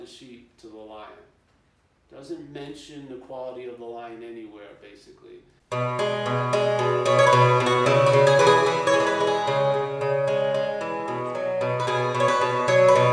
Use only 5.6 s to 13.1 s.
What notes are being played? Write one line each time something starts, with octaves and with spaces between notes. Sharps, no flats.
B2
G#3
B2
G#3
B2
B2 C#5
C#5
B4
B2
B2
F#4
C#3 E4
F#4
C#3
G#4
E3 B4
G#4
E3 B4
C#5
G#3
G#4
B4
G#3
G#4
C#3
C#3
C#3
G#3
G#3
E3
B2
F#3
B2
B4
B2 G#4
B2
C#5
B4
B2
F#3 C#5
B4
B2